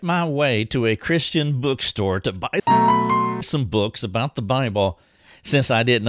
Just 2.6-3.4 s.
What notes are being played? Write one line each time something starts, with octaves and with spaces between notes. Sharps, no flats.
B2 F#3 A3 A#5
B5
C6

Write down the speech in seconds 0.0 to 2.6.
my way to a Christian bookstore to buy